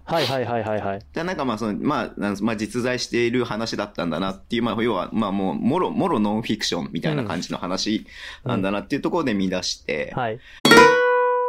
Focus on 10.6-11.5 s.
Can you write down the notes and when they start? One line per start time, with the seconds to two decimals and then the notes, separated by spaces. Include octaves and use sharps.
10.65 C#6
10.71 A#4
10.77 B4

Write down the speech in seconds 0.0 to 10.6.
はいはいはいはいはい。で、なんかまあその、まあ、まあ実在している話だったんだなっていう、まあ要は、まあもう、もろ、もろノンフィクションみたいな感じの話なんだなっていうところで見出して、はい。